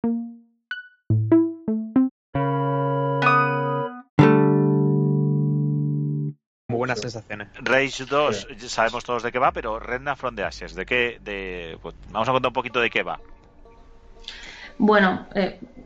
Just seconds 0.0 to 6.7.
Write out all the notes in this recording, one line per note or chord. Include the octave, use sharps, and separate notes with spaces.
A#3
F#6
A2
E4
A3
C4
C#3 A#4 C#5 B5
B3 D#6
D3 G3 A3